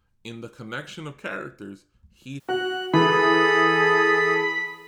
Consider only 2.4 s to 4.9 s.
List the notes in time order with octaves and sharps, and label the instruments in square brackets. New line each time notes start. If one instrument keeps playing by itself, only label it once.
[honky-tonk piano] F#4 [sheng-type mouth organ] F#6
[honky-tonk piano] E3 [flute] G#4 [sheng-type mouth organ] A4 D#6 [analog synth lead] B5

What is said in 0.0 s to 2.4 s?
in the connection of characters, he